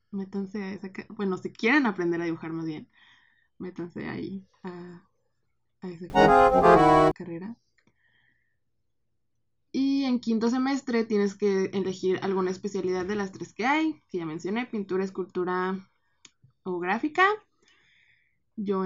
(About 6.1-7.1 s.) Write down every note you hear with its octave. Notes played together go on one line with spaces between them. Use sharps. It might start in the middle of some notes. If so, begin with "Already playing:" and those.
E2 D#3 G#3 C#4 F#5 A#5
C4 F4 G#4
F#2 C4
F3 A3 F4 G4 G#4
D#3 E4 F#4